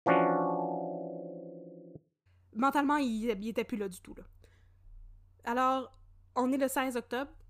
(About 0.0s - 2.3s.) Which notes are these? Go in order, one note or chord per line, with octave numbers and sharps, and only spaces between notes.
E3 F3 C#4 D4 F#4